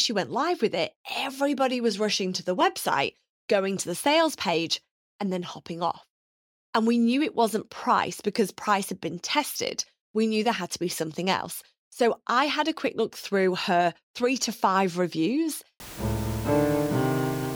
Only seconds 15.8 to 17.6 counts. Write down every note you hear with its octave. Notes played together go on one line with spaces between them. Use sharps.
C#2 A2
D3 D#3
C3 D#3